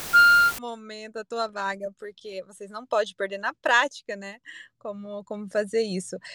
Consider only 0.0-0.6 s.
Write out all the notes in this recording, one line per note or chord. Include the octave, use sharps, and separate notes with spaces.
F6